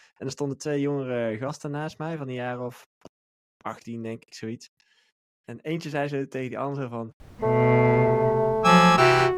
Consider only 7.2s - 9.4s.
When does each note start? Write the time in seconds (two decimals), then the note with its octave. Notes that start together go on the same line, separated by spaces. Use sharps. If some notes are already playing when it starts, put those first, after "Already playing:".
7.43 B2 A3
7.84 C3
8.65 F3 F#3 G#5 D6 E6
8.98 C3 E3 F#4 G4 E6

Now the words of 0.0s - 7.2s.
En er stonden twee jongere gasten naast mij van een jaar of 18, denk ik, zoiets. En eentje zei zo tegen die andere van.